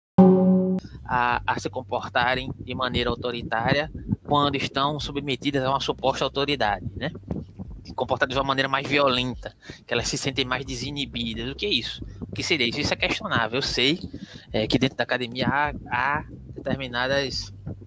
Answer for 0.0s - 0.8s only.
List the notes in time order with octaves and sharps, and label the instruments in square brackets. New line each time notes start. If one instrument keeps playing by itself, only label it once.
[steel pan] F#3